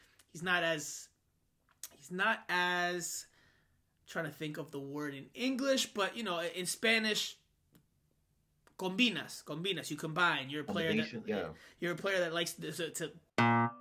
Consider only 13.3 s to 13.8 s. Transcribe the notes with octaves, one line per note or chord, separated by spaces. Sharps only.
A#2